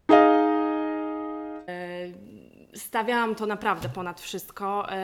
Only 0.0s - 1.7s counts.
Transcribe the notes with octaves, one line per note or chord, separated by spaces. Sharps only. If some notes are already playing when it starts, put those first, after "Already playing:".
D#4 G#4 D#5 F5